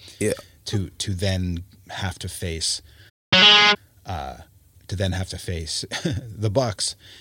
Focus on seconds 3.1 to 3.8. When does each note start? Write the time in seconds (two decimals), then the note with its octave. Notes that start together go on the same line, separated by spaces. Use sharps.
3.33 F#3
3.42 G#3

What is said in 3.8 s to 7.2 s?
uh, to then have to face the Bucks.